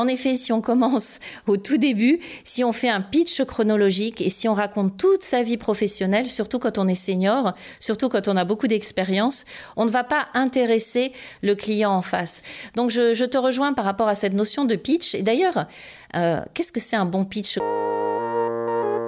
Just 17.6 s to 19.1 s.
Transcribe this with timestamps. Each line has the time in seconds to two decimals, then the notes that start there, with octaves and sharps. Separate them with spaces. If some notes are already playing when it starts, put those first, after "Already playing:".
Already playing: G#2 A#4
18.18 A#2
18.68 A#4
18.83 G#4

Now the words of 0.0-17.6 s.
en effet, si on commence au tout début, si on fait un pitch chronologique et si on raconte toute sa vie professionnelle, surtout quand on est senior, surtout quand on a beaucoup d'expérience, on ne va pas intéresser le client en face. Donc, je, je te rejoins par rapport à cette notion de pitch. Et d'ailleurs, euh, qu'est-ce que c'est un bon pitch